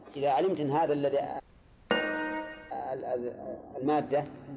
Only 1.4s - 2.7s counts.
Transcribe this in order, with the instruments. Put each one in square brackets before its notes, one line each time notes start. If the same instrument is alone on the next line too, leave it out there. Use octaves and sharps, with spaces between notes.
[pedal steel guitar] D#4 [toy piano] C5